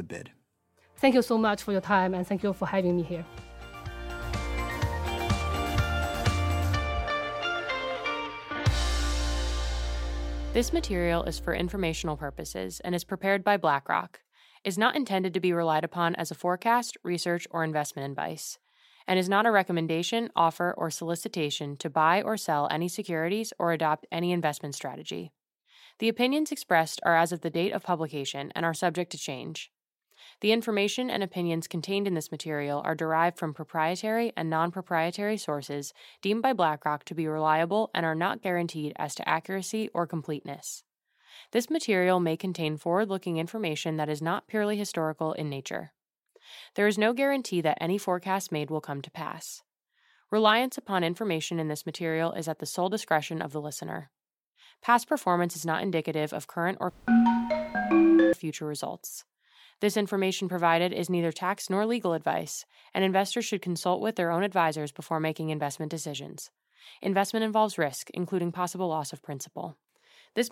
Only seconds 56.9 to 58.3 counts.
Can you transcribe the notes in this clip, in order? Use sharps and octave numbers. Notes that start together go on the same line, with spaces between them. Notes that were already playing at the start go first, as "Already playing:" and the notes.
A#3
A#5
D#5
G#3
E4
C5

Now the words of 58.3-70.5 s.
future results. This information provided is neither tax nor legal advice, and investors should consult with their own advisors before making investment decisions. Investment involves risk, including possible loss of principal. This